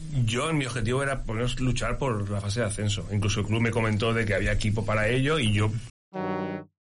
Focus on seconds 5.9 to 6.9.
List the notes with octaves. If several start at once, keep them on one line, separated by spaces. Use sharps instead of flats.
G2 D#3 F#3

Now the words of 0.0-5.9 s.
Yo, mi objetivo era por lo menos luchar por la fase de ascenso. Incluso el club me comentó de que había equipo para ello y yo,